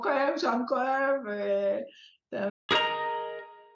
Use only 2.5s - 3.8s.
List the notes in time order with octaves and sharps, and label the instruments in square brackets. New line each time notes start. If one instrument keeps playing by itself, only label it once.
[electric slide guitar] G#4 A#4 C5 D#5 A#5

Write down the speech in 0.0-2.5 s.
כואב, שם כואב, אתה